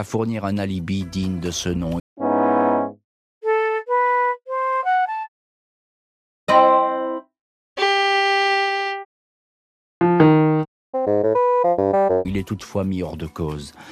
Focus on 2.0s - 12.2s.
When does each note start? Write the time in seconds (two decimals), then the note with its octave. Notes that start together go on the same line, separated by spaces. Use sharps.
2.20 G#2 B3 C#4 D#4 E4
3.43 A4
3.87 B4
4.47 C5
4.84 F#5
5.07 A5
6.48 C4 E4 D#5
7.78 G4
10.01 F3
10.20 D#3
10.94 C4
11.07 G#2
11.23 A2
11.35 B4
11.64 F3
11.78 G2
11.93 G3
12.09 F#2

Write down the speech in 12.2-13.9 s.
Il est toutefois mis hors de cause.